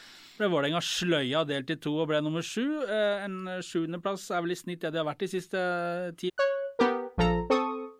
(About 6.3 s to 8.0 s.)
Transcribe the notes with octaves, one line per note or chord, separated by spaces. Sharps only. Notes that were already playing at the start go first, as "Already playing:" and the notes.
C#5 F#6
B3 G4 A#4
A#1 F3 A4 A#5
C4 A4 C#6 D#6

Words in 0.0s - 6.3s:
Ble Vålerenga sløya delt i to og ble nummer sju. Eh, En sjuendeplass er vel i snitt det de har vært de siste eh, ti